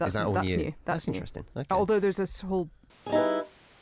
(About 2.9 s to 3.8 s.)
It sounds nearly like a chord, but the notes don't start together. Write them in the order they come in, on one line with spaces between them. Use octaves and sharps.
G#4 G3 D#4 E4 B4